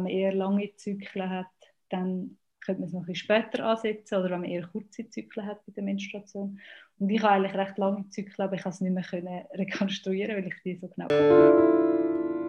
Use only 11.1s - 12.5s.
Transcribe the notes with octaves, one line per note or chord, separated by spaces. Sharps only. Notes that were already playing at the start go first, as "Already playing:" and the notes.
Already playing: D3
D4
F4
E4
E4